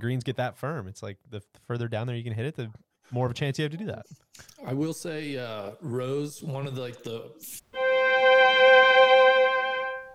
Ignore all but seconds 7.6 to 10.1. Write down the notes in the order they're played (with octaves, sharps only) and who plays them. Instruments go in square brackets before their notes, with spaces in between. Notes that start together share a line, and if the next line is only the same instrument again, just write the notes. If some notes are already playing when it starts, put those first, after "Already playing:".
[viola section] C5 G5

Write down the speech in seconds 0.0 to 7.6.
greens get that firm, it's like the, the further down there you can hit it, the more of a chance you have to do that. I will say, uh, Rose, one of the, like the,